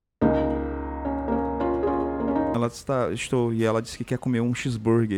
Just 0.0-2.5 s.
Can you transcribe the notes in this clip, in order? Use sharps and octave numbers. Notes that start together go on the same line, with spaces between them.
C#2 C#3 G#3 A#3 D#4
C#4
A#3
C#4
C#4 F4
G#4
C#4 F4
A#3
C#4
D#4